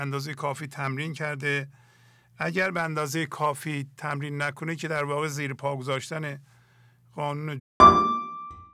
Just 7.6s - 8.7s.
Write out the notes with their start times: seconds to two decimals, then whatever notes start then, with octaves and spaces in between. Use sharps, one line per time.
7.80 D6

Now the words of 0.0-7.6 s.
اندازه کافی تمرین کرده. اگر به اندازه کافی تمرین نکنه که در واقع زیر پا گذاشتن قانون